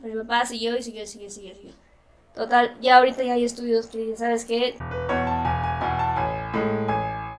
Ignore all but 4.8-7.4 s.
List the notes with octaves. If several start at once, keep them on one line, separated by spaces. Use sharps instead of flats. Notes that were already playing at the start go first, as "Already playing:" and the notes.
Already playing: E1
B4
E2 B2 C#5
A5
E1 G#5
G#5
E2 B2 G#5
A5
A1 G#5
A2 G#3
A1 G#5